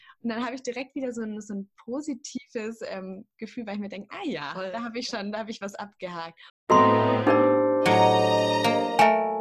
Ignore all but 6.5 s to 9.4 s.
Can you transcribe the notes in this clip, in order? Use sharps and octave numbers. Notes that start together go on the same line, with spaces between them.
A2 B3 C4 F#4 A4 D#5 A#5 C6
D4 D#4 G4 A#4 C5 D5
A2 F#3 D#5 A#5
A#3
A3 A#4 E5 G#5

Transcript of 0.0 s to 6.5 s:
Und dann habe ich direkt wieder so ein, so ein positives ähm, Gefühl, weil ich mir denke, ah ja, Voll. da habe ich schon, da habe ich was abgehakt.